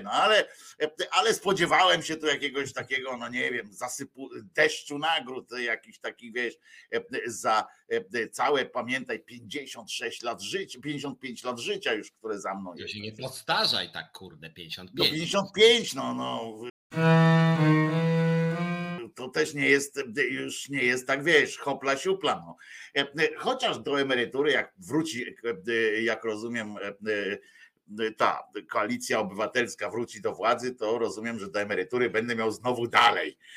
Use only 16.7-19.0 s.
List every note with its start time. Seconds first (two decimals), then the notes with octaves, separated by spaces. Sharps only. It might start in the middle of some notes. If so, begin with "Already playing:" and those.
16.95 E3
17.58 D#3
17.90 E3
18.54 F3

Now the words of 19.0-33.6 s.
to też nie jest, już nie jest tak, wiesz, hopla siupla, no. Chociaż do emerytury, jak wróci, jak rozumiem, ta koalicja obywatelska wróci do władzy, to rozumiem, że do emerytury będę miał znowu dalej.